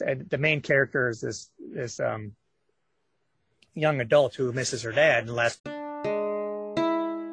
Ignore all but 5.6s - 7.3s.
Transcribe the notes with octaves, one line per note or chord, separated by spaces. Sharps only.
D4
G#3
E4